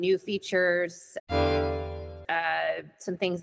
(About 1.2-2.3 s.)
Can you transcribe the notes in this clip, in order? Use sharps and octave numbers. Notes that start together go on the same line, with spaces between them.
E2 D3 G3 F5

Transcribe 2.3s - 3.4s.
uh, some things